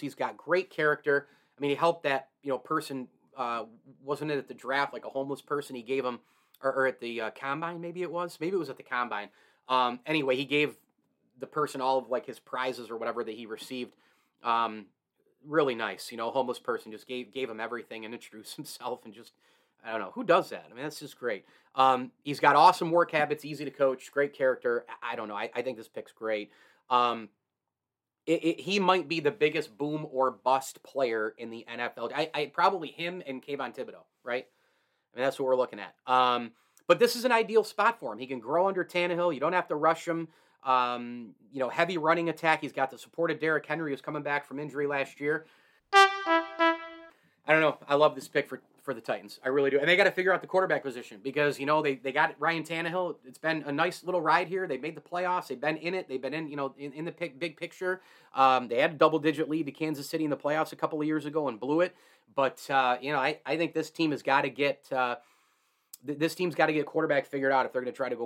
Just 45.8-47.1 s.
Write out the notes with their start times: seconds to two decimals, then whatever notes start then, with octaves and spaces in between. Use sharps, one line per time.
45.94 G4
46.27 E4
46.60 E4